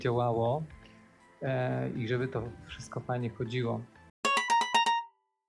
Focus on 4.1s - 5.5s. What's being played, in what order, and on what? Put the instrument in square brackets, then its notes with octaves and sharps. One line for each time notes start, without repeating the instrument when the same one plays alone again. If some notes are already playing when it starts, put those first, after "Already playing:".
[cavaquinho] C#5
B5
A#5
B5
A#5
A#5